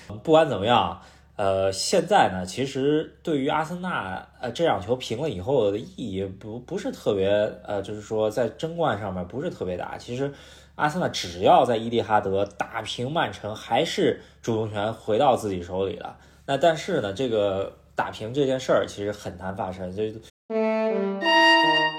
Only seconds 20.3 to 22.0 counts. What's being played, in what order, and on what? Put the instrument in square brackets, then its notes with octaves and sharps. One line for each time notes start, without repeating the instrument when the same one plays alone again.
[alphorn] A3
G3
[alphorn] E4 [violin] A#5
[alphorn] D#3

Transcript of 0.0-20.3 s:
不管怎么样。呃，现在呢，其实对于阿森纳，呃，这场球平了以后的意义不不是特别，呃，就是说在争冠上面不是特别大。其实，阿森纳只要在伊蒂哈德打平曼城，还是主动权回到自己手里了。那但是呢，这个打平这件事儿其实很难发生，就